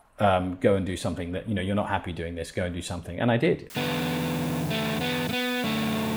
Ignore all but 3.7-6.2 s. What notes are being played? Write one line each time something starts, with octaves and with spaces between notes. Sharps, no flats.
E2 D3 B3
A3
B3
A3
B3
F#2 D3 A3